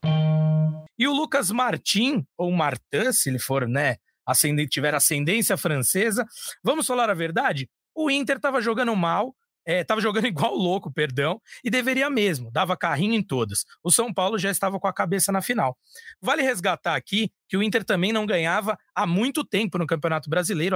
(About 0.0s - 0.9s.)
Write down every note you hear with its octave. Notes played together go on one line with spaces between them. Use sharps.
D#3 D#5 G5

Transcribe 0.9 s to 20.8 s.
E o Lucas Martin, ou Martin, se ele for, né, tiver ascendência francesa, vamos falar a verdade? O Inter estava jogando mal, é, jogando igual louco, perdão, e deveria mesmo, dava carrinho em todas. O São Paulo já estava com a cabeça na final. Vale resgatar aqui que o Inter também não ganhava há muito tempo no Campeonato Brasileiro,